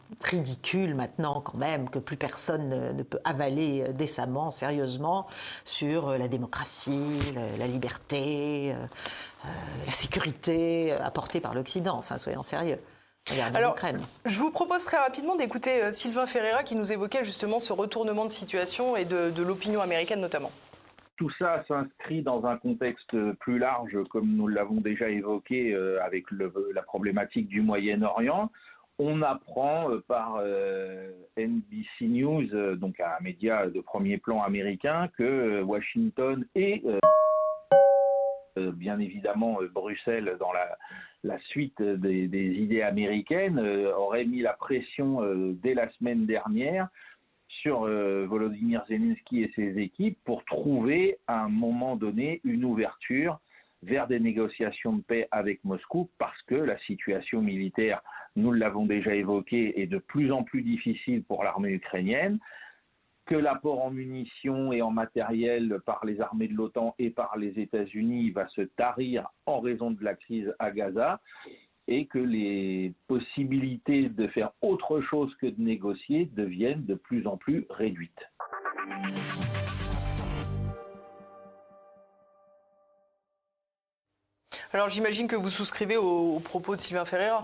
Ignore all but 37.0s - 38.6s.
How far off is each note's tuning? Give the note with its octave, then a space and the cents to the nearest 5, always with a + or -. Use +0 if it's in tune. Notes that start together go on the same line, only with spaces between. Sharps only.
D#5 +0 C#6 -5
C#5 +0 G5 +0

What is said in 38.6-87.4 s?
bien évidemment Bruxelles dans la suite des, idées américaines euh, aurait mis la pression euh, dès la semaine dernière sur euh, Volodymyr Zelensky et ses équipes pour trouver à un moment donné une ouverture vers des négociations de paix avec Moscou parce que la situation militaire, nous l'avons déjà évoqué, est de plus en plus difficile pour l'armée ukrainienne que l'apport en munitions et en matériel par les armées de l'OTAN et par les États-Unis va se tarir en raison de la crise à Gaza et que les possibilités de faire autre chose que de négocier deviennent de plus en plus réduites. Alors j'imagine que vous souscrivez aux, propos de Sylvain Ferreira.